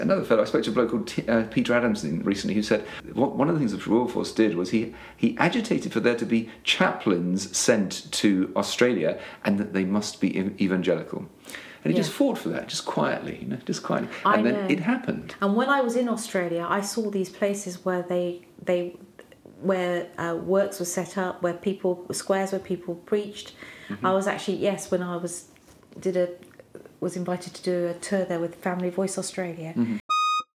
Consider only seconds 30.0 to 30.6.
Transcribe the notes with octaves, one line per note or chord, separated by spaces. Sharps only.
D#6